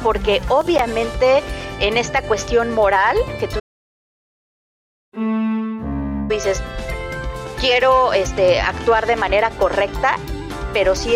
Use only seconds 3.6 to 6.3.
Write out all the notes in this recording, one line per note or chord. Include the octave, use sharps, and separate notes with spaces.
A3
C#2